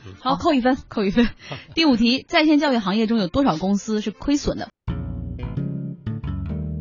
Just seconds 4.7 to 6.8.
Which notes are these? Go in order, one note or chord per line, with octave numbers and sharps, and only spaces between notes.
A#1 E2 C#3
G#1 B2
C#3 F3 G3 G#3
A2 D3
C#2 F#2
D#2 D#3 G3 A3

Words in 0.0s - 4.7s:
好，扣一分，扣一分。第五题，在线教育行业中有多少公司是亏损的？